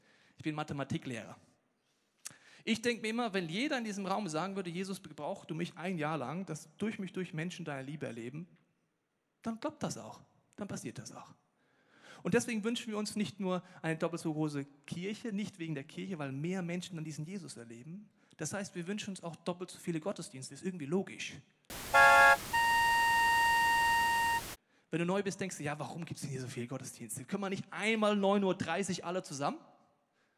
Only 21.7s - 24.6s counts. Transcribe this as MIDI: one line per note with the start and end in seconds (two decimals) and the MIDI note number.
21.94 22.33 73
21.94 22.33 77
21.94 22.33 80
21.94 22.33 81
22.53 24.37 82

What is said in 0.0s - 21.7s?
Ich bin Mathematiklehrer. Ich denke mir immer, wenn jeder in diesem Raum sagen würde, Jesus gebraucht du mich ein Jahr lang, dass durch mich durch Menschen deine Liebe erleben, dann klappt das auch. Dann passiert das auch. Und deswegen wünschen wir uns nicht nur eine doppelt so große Kirche, nicht wegen der Kirche, weil mehr Menschen dann diesen Jesus erleben. Das heißt, wir wünschen uns auch doppelt so viele Gottesdienste. Ist irgendwie logisch.